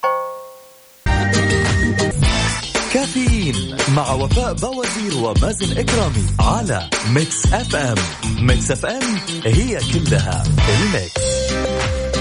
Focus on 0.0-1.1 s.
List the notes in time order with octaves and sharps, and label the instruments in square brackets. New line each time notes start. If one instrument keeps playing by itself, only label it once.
[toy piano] C5 D#5 G5 A#5 C#6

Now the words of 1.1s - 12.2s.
كافيين مع وفاء بوازير ومازن إكرامي على Mix FM. Mix FM it's all in the mix.